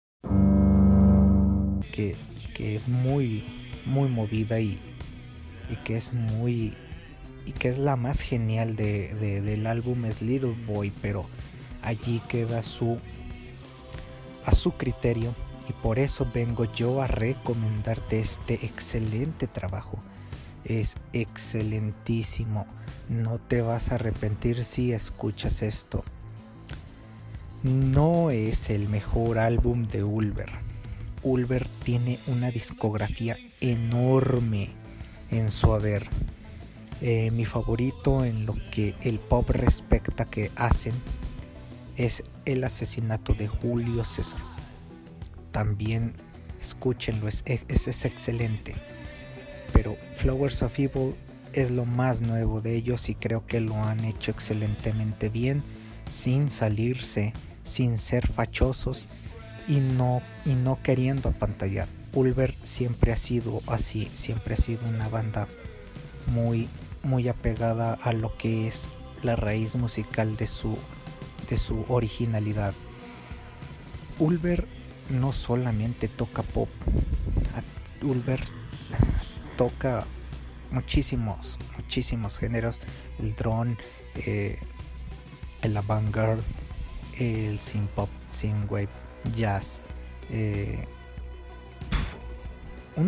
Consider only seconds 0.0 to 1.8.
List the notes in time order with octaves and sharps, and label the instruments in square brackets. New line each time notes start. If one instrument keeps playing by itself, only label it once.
[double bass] D2 G2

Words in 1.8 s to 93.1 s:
que, que, es muy, muy movida y, y que es muy y que es la más genial de, del álbum es Little Boy, pero allí queda su a su criterio y por eso vengo yo a recomendarte este excelente trabajo. Es excelentísimo. No te vas a arrepentir si escuchas esto. No es el mejor álbum de Ulver. Ulver tiene una discografía enorme en su haber eh, mi favorito en lo que el pop respecta que hacen es el asesinato de Julio César. También escúchenlo, es, es, excelente. Pero Flowers of Evil es lo más nuevo de ellos y creo que lo han hecho excelentemente bien, sin salirse, sin ser fachosos y no, y no queriendo apantallar. Ulver siempre ha sido así, siempre ha sido una banda muy muy apegada a lo que es la raíz musical de su, de su originalidad. Ulver no solamente toca pop, Ulver toca muchísimos, muchísimos géneros, el drone, eh, el avant-garde, el synth pop, synth wave, jazz, eh, un